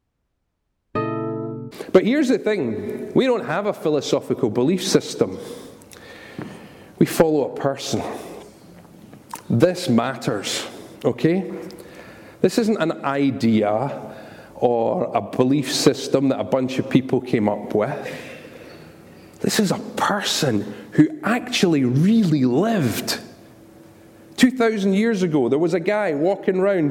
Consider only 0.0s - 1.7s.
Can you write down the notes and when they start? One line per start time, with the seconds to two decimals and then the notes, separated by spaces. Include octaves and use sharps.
0.95 A#2 C#3 E4 A4 D#5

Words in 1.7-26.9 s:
But here's the thing we don't have a philosophical belief system, we follow a person. This matters, okay? This isn't an idea or a belief system that a bunch of people came up with. This is a person who actually really lived. 2,000 years ago, there was a guy walking around